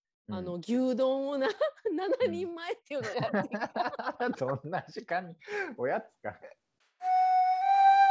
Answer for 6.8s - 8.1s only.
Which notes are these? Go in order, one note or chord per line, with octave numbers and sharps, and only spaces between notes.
F#5
G5